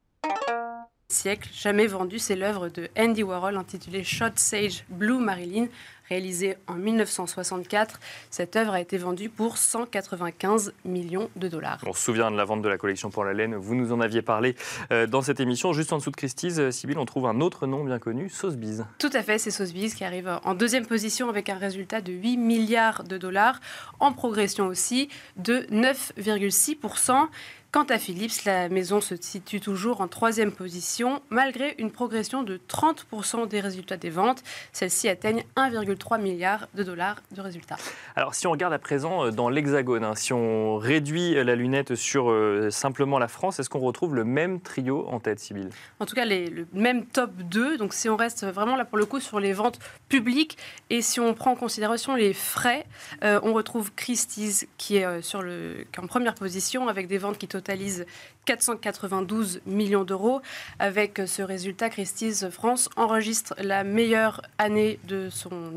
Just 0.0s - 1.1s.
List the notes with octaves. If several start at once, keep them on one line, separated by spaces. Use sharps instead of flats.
D#4
G3
A4
C#5
A#3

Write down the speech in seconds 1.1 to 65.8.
siècle, jamais vendu. C'est l'œuvre de Andy Warhol intitulée Shot Sage Blue Marilyn, réalisée en 1964. Cette œuvre a été vendue pour 195 millions de dollars. On se souvient de la vente de la collection pour la laine. Vous nous en aviez parlé euh, dans cette émission. Juste en dessous de Christie's, euh, Sybille, on trouve un autre nom bien connu, Sotheby's. Tout à fait, c'est Sotheby's qui arrive en deuxième position avec un résultat de 8 milliards de dollars, en progression aussi de 9,6%. Quant à Philips, la maison se situe toujours en troisième position, malgré une progression de 30% des résultats des ventes. Celles-ci atteignent 1,3 milliard de dollars de résultats. Alors si on regarde à présent euh, dans l'Hexagone, hein, si on réduit la lunette sur euh, simplement la France, est-ce qu'on retrouve le même trio en tête, Sibylle En tout cas, le même top 2. Donc si on reste vraiment là pour le coup sur les ventes publiques et si on prend en considération les frais, euh, on retrouve Christie's qui est, sur le, qui est en première position avec des ventes qui totalise 492 millions d'euros. Avec ce résultat, Christie's France enregistre la meilleure année de son